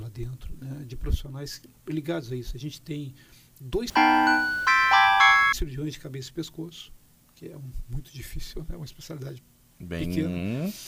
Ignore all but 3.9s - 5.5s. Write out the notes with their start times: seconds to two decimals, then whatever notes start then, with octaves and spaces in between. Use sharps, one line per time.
3.95 B3 D#4 G5 A5 B5 G6
4.27 F#6
4.67 C6 E6 G6 A6 B6 D7
4.91 G5 A5 B5 D6 G6 G#6
5.20 C#6 E6 G#6 C7 C#7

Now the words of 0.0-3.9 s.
lá dentro, né, de profissionais ligados a isso. A gente tem dois